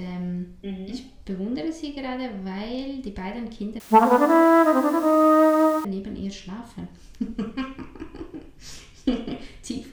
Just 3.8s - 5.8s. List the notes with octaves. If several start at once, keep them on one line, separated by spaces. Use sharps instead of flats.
A3
A#3
C4
B3
D4
E4
D#4
C4
D4
E4
D#4